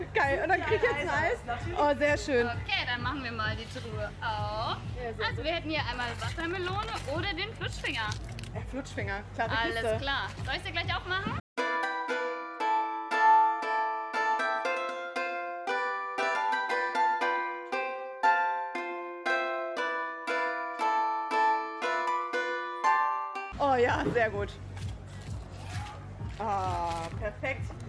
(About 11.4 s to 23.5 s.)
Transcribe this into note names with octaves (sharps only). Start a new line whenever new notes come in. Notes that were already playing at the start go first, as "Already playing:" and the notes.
E4 B4 D5 F5
G5 B5
E4 B4 D5 F5 A5
E4 A4 D5
E4 A4 D5 F5 A5
E4 A4 D5
E4 A4 D5 F5 A5
E5 G5
F4 C5 F5
E5
F5
F4 C5 F5
G4 B4 D5
G4 B4 D5 E5 G5
F5 A5
G5 B5
F4 B4 D5 G5 B5
F5 A5
F4 B4 D5 G5 B5
G4 C5
G4 C5 F5 A5
F4 C5
F4 C5 E5 G5
E4 B4 D5
E4 B4 D5 F5
E4 A4 D5
E4 A4 D5
F4 B4 D5 E5
B5 D6
F4 B4 D5
G4 D5 A5 C6
G4